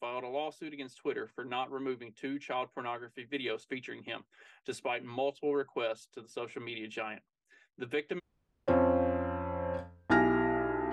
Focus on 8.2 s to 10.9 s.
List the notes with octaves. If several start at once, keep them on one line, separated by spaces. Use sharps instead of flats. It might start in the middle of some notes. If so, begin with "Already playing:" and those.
F2 F3 C4 C#4
B1 E4 G4 G#5 F6 A#6